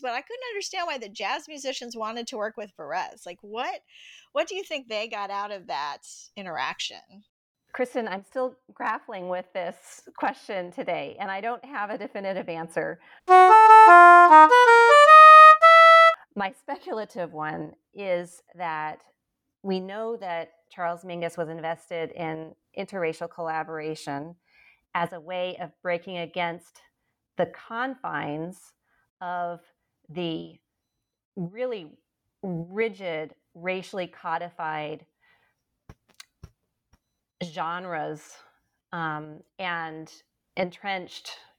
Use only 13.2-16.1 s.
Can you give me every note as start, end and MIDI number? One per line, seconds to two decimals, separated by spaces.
13.29 13.48 66
13.49 13.67 69
13.68 13.87 69
13.88 14.25 65
14.30 14.44 63
14.51 14.64 71
14.67 14.89 70
14.90 15.04 74
15.07 15.51 75
15.62 16.08 76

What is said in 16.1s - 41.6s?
My speculative one is that we know that Charles Mingus was invested in interracial collaboration as a way of breaking against the confines of the really rigid, racially codified genres um, and entrenched